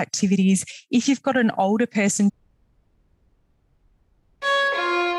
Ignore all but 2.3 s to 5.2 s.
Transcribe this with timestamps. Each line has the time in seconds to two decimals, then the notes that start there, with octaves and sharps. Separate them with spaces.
4.43 C#5
4.74 F4